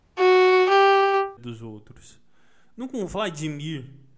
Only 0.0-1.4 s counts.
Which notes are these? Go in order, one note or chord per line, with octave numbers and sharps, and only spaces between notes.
F#4
G4